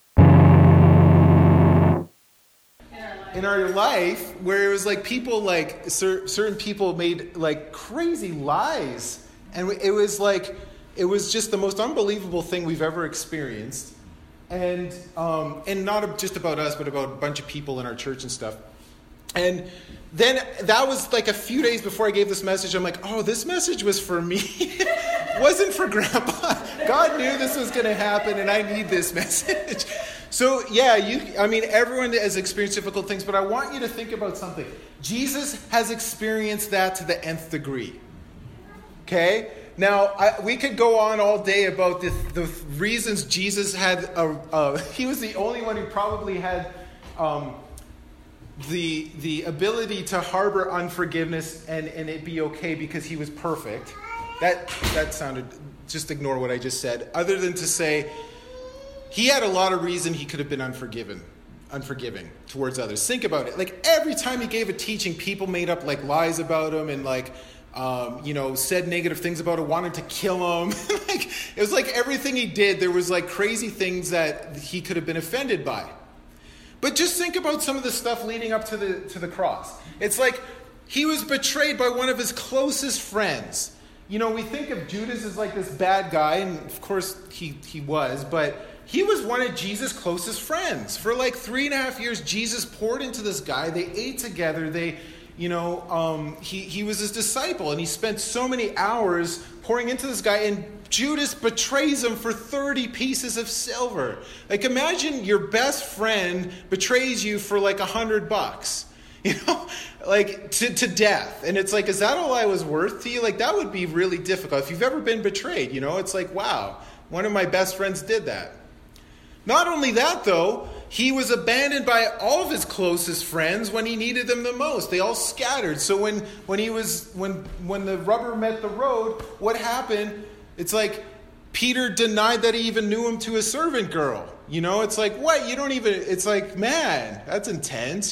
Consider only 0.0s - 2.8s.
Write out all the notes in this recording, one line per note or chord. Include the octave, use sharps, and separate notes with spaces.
F#2 C#3 E3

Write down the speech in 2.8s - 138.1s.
In our life where it was like people like cer- certain people made like crazy lies. And it was like it was just the most unbelievable thing we've ever experienced and um, and not just about us but about a bunch of people in our church and stuff and then that was like a few days before I gave this message. I'm like, oh, this message was for me. wasn't for grandpa. God knew this was going to happen and I need this message. So, yeah, you I mean everyone has experienced difficult things, but I want you to think about something. Jesus has experienced that to the nth degree. Okay? Now, I, we could go on all day about the, the reasons Jesus had, a, a, he was the only one who probably had um, the, the ability to harbor unforgiveness and, and it be okay because he was perfect. That, that sounded, just ignore what I just said, other than to say he had a lot of reason he could have been unforgiven unforgiving towards others. Think about it. Like every time he gave a teaching people made up like lies about him and like um, you know said negative things about him wanted to kill him like it was like everything he did there was like crazy things that he could have been offended by but just think about some of the stuff leading up to the, to the cross. It's like he was betrayed by one of his closest friends. You know, we think of Judas as like this bad guy, and of course he, he was, but he was one of Jesus' closest friends. For like three and a half years, Jesus poured into this guy. They ate together. They, you know, um, he, he was his disciple, and he spent so many hours pouring into this guy. And Judas betrays him for 30 pieces of silver. Like, imagine your best friend betrays you for like a hundred bucks. You know, like to, to death. And it's like, is that all I was worth to you? Like, that would be really difficult. If you've ever been betrayed, you know, it's like, wow, one of my best friends did that. Not only that, though, he was abandoned by all of his closest friends when he needed them the most. They all scattered. So when, when he was when when the rubber met the road, what happened it's like Peter denied that he even knew him to a servant girl. You know, it's like, what? You don't even, it's like, man, that's intense.